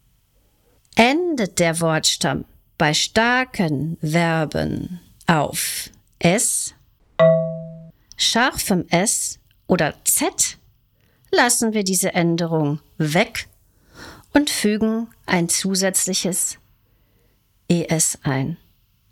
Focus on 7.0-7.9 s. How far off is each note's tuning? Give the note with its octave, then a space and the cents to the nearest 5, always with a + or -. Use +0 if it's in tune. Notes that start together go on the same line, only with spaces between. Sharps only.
E3 -20 E5 -25